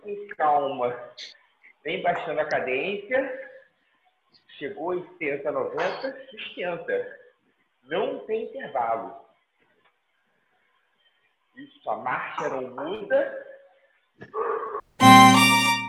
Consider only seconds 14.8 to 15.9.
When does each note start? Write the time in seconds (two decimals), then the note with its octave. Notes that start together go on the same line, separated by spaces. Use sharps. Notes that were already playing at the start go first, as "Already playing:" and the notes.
15.00 A#2 G3 C4 G5 C6
15.35 A#5 D6